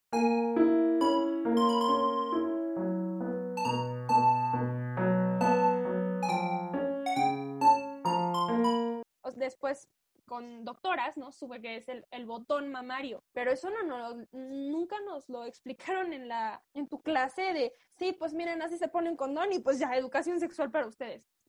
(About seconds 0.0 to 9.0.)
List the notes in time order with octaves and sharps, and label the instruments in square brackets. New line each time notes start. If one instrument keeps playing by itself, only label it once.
[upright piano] A#3 [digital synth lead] G#5
[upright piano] E4
[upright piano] C#4 [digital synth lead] B5
[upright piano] A#3
[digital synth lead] C6
B5
C6
[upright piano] C#4
E4
F#3
B3
[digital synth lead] A5
[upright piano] B2 [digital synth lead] A#5
[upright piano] B2 [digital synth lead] A5
[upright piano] B2
F#3
[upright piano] B3 [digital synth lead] A5
[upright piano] F#3
[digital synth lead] G#5
[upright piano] F3 [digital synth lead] G5
[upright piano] C#4
[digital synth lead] F#5
[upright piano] C#3 [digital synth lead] G5
[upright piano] C#4 [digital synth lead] A5
[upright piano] F3 [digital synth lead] A#5
[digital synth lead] C6
[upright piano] A#3
[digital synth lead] B5